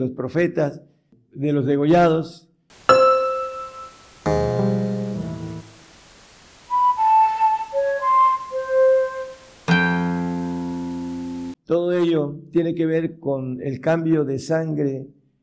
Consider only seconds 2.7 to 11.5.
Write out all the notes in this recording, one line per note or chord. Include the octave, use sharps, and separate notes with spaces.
C5 E6
D#2 G#2 B2 F3
G3
D#2 A2 E3
B5
A5
C#5
C6
C5
F2 G5